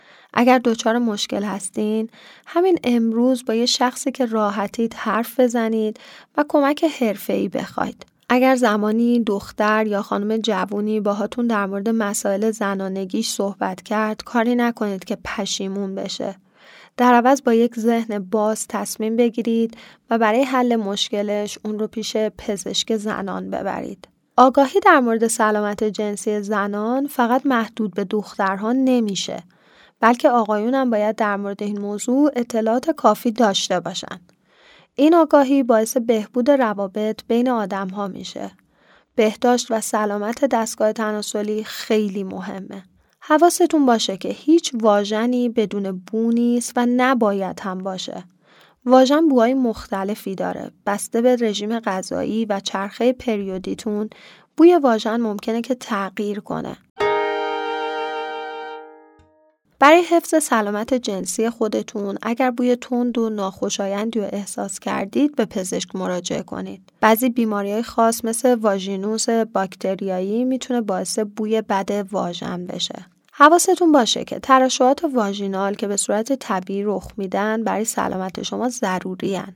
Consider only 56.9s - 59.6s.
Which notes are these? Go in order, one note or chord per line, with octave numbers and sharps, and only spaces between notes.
D#4 G#4 A#4 G5